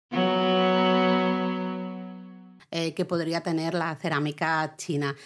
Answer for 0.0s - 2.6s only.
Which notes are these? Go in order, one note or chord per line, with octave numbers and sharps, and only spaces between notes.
F#3 B3